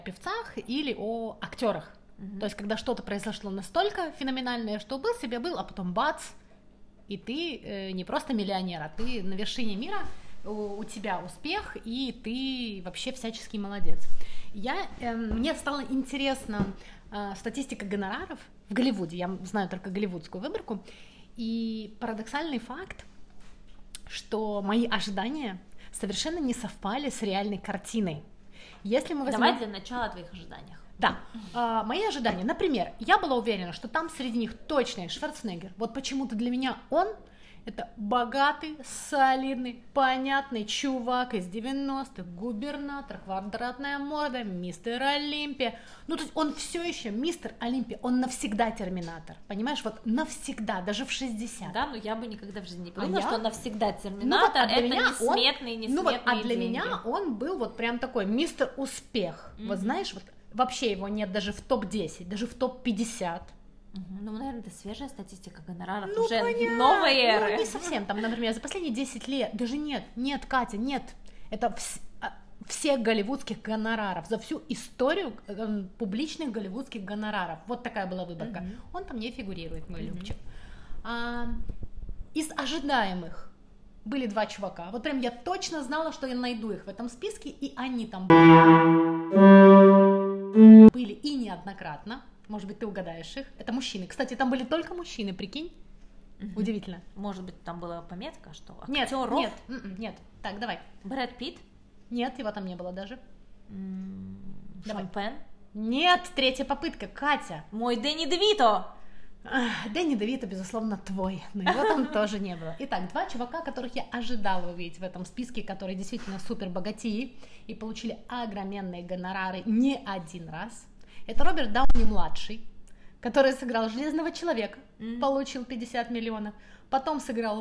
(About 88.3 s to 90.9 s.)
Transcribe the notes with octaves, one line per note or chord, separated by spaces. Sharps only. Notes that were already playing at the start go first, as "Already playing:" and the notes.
Already playing: E3
G3
A3